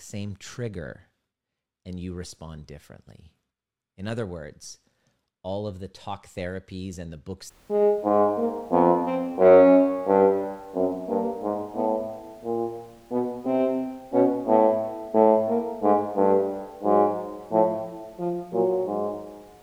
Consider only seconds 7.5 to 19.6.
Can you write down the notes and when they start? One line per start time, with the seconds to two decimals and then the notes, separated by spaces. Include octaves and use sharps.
7.70 G#3
8.04 G#2
8.37 A#3
8.71 F2 B3
9.05 C4
9.39 F#2 C#4
10.06 G2
10.75 F#2 C4
11.08 G2 A#3
11.43 G#2
11.75 A2 B3
12.44 A#2
13.11 B2 B3
13.45 C3 C4
14.12 B2 C#4
14.47 A2 B3
15.14 A2 A3
15.48 A#3
15.82 G#2 A3
16.16 G2 A3
16.83 G#2 F#3
17.51 A2 F3
18.19 F3
18.53 A#2 F#3
18.86 G#2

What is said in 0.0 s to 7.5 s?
same trigger and you respond differently. In other words, all of the talk therapies and the books